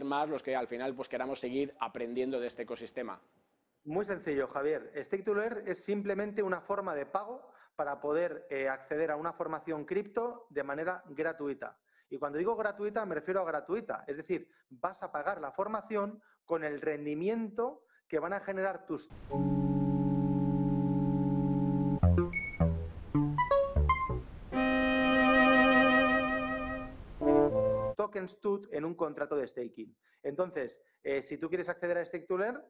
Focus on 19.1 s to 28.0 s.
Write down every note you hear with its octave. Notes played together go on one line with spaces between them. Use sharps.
C#3 F#3 C#4 D4
F2
F3
C#7
E2
D3
B5
C#5
D2
C6
B1
C4 D#5
D3 E4
A2 C5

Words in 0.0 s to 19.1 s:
más los que al final pues queramos seguir aprendiendo de este ecosistema. Muy sencillo, Javier. Stake to Learn es simplemente una forma de pago para poder eh, acceder a una formación cripto de manera gratuita. Y cuando digo gratuita me refiero a gratuita, es decir, vas a pagar la formación con el rendimiento que van a generar tus